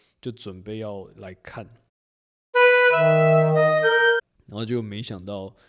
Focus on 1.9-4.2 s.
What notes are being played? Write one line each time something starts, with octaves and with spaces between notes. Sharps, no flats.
B4
D#3 E5
D#5
A#4 G6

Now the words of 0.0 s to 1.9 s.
就准备要来看，